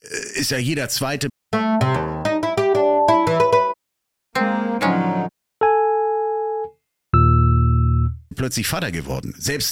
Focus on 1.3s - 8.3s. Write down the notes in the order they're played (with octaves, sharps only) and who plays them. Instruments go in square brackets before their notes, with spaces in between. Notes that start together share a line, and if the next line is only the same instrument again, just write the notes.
[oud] A3
C3
D#2
D#4
E4
G4
D4
E4
E3
B4
B4
[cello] G#3 [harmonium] A#3 [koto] C4
[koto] A2 G#3 C#4 [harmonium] D3 D#4 [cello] F3 F#3
[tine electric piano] A4 G#5
D#2 A#2 E6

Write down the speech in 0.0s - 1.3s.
ist ja jeder Zweite